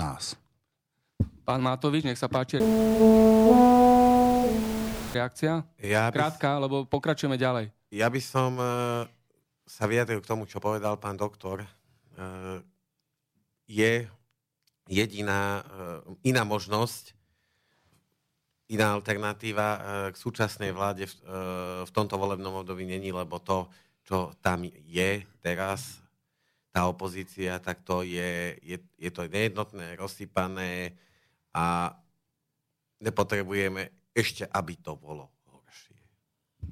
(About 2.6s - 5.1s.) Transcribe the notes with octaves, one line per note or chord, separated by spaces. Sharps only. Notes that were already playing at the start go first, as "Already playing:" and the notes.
Already playing: A3
A3
B3
A3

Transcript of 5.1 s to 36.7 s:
reakcia. Ja by... Krátka, lebo pokračujeme ďalej. Ja by som e, sa vyjadril k tomu, čo povedal pán doktor. E, je jediná e, iná možnosť, iná alternatíva k súčasnej vláde v, tomto volebnom období není, lebo to, čo tam je teraz, tá opozícia, tak to je, je, je to nejednotné, rozsypané a nepotrebujeme ešte, aby to bolo horšie.